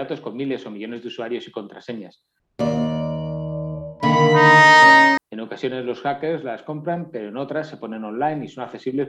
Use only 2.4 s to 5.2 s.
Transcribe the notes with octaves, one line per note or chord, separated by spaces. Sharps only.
D#2 D5
D3 D#3 A#3 B5
D#4
C#4